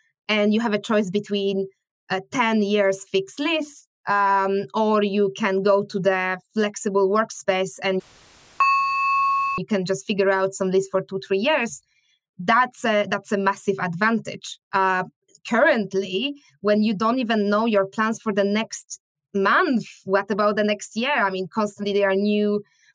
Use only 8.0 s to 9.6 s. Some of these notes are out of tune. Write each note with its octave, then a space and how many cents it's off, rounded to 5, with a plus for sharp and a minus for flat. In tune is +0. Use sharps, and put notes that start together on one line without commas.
C#6 -15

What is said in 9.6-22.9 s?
you can just figure out some lease for two three years that's a that's a massive advantage uh, currently when you don't even know your plans for the next month what about the next year? I mean constantly there are new